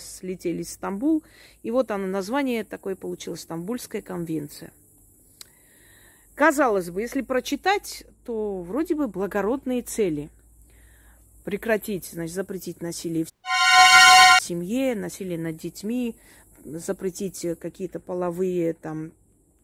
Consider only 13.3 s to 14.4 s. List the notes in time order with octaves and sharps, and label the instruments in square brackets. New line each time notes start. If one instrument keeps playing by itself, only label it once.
[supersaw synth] F#5 C6 F6 A#6 C#7